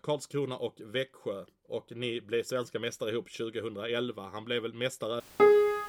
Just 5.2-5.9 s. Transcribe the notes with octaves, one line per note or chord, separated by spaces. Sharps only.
G#4